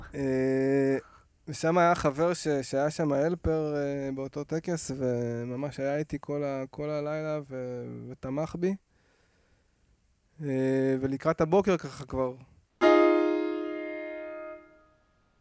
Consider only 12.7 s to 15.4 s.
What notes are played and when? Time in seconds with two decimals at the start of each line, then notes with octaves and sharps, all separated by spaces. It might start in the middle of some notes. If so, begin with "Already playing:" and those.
12.81 D#4 F4 G#4